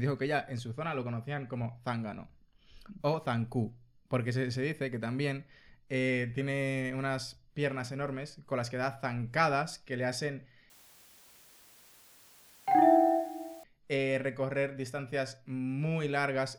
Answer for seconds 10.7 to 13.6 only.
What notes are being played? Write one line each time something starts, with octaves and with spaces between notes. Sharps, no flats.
D#4 E4 E5 F#5 G5